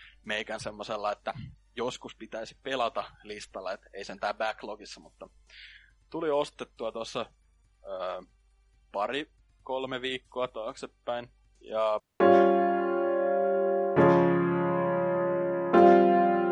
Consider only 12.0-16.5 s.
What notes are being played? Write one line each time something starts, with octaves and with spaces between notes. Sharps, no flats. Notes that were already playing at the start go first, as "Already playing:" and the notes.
G3 C#4 F4
C#3 F3 G#3 C#4
G3 C4 F4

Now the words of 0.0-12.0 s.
meikän semmosella, että joskus pitäisi pelata listalla, että ei sen tää backlogissa, mutta tuli ostettua tuossa pari, kolme viikkoa taaksepäin ja,